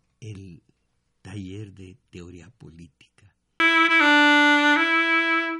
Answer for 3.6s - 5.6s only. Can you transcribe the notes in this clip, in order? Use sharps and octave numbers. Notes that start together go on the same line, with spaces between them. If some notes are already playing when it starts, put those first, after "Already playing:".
Already playing: E4
E4
D4
E4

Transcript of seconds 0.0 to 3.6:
el taller de teoría política,